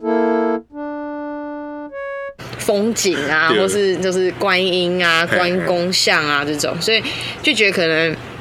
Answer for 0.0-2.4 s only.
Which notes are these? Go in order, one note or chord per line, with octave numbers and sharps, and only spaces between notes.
A#3 E4 A4
D4
C#5